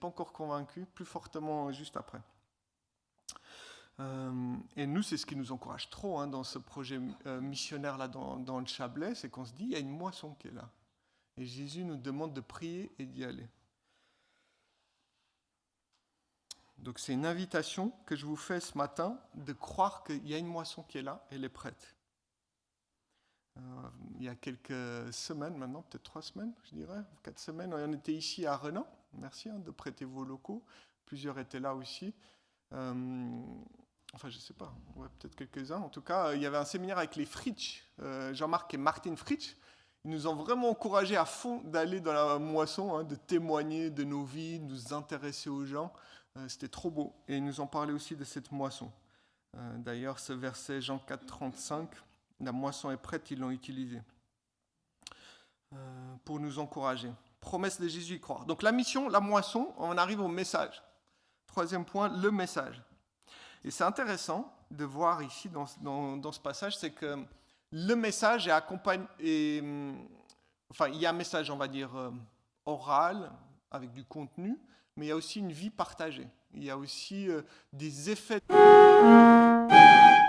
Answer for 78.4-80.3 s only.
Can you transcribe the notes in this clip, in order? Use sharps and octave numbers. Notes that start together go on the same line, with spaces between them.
F#4 G#4
A#3
G5 G#5